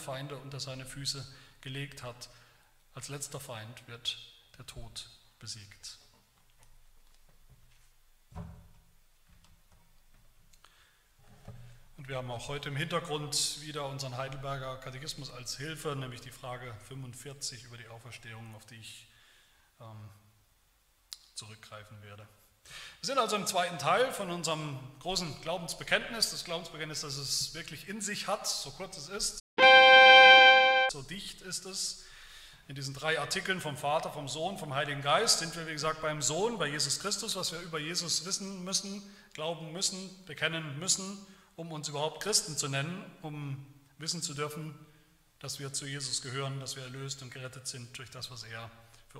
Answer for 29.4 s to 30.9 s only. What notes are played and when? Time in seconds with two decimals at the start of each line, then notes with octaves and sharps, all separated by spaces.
29.59 C5 G5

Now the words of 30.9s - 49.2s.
so dicht ist es. In diesen drei Artikeln vom Vater, vom Sohn, vom Heiligen Geist sind wir, wie gesagt, beim Sohn, bei Jesus Christus, was wir über Jesus wissen müssen, glauben müssen, bekennen müssen um uns überhaupt Christen zu nennen, um wissen zu dürfen, dass wir zu Jesus gehören, dass wir erlöst und gerettet sind durch das, was er für